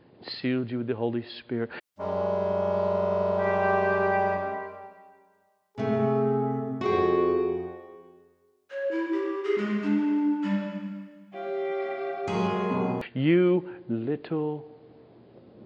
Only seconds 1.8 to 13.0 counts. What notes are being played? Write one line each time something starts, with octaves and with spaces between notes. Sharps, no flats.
F#2 G3 G#3
G4
C3 A3 G#4
F2 F#4 G#4 G5
C#5
E4
G4
G#4
G#3
D4
G3
G4 C#5 E5 F5
F#2 D#3 F#3 G#3 G#4
B2